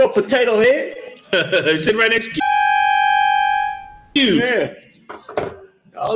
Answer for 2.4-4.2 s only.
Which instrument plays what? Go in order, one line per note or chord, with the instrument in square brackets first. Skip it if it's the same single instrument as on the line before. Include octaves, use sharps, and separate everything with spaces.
[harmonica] G5 G#5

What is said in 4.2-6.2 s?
you. Yeah. All